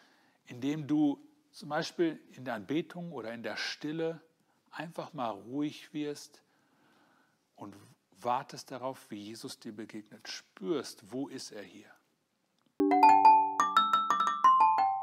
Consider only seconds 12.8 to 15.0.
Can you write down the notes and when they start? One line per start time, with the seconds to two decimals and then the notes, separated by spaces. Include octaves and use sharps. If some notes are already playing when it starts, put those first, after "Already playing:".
Already playing: D4 G4
12.91 F#5
13.03 A5
13.09 G5
13.25 A5
13.60 D6
13.77 E6
13.93 E6
14.10 D6
14.20 E6
14.27 D6
14.44 C6
14.60 A5
14.78 G5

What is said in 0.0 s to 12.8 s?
indem du zum Beispiel in der Anbetung oder in der Stille einfach mal ruhig wirst und wartest darauf, wie Jesus dir begegnet. Spürst, wo ist er hier?